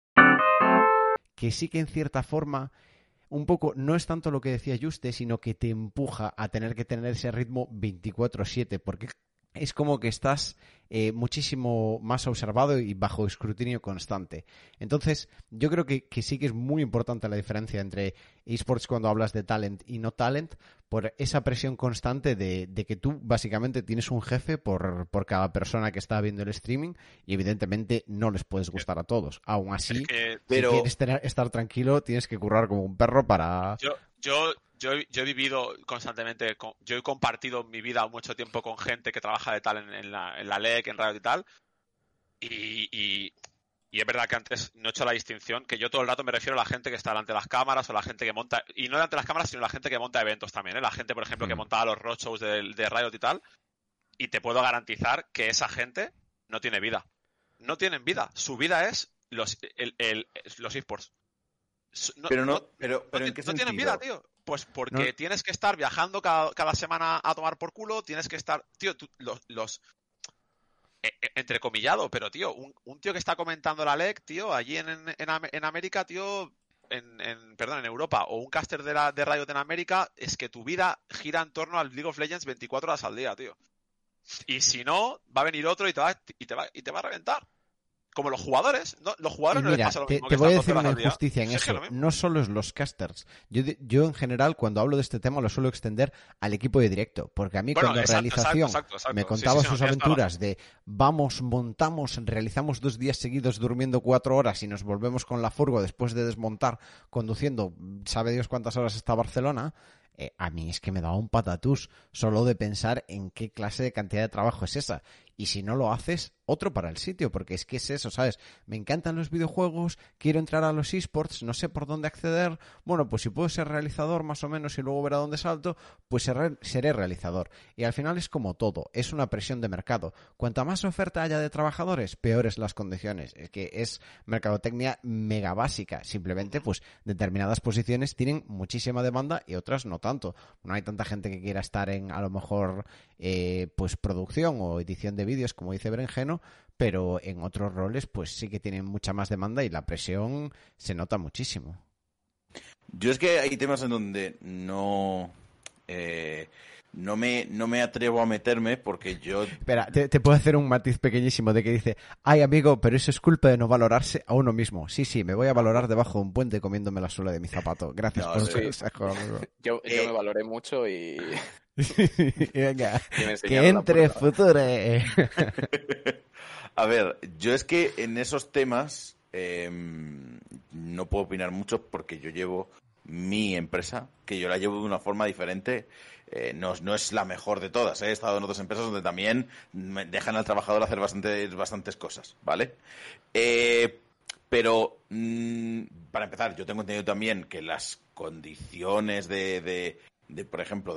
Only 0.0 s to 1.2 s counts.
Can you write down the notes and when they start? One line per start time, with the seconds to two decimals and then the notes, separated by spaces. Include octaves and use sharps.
0.17 D3 F#3 C4 D5 F#5
0.39 C5 D#5
0.60 F#3 A3 C4 A4 C5